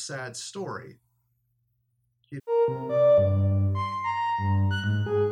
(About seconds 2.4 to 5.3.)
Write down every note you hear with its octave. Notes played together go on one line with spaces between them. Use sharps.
A#4
C3
D5
G2
C6
A#5
G2
F#6
G#2
G#4